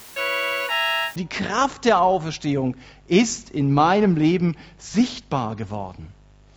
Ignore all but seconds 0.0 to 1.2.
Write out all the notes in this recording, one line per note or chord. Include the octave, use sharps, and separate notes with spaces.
E4 B4 C#5
E5 G#5 A#5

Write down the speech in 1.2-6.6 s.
die Kraft der Auferstehung, ist in meinem Leben sichtbar geworden.